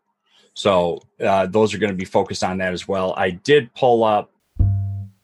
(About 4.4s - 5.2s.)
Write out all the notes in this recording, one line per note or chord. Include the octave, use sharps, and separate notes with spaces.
G2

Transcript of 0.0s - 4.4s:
So uh, those are going to be focused on that as well. I did pull up.